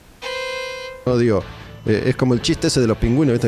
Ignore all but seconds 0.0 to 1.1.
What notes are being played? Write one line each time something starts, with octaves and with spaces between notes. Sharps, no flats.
B4 C5